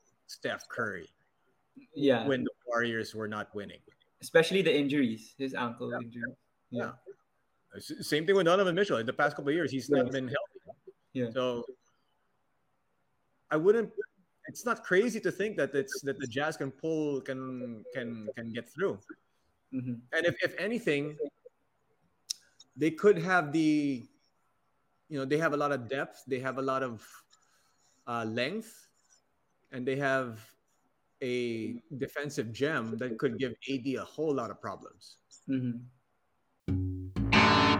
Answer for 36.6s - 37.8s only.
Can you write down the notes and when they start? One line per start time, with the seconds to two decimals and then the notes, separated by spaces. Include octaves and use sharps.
36.68 F#2
37.16 A1
37.33 A1 F#2 D3 A3 E7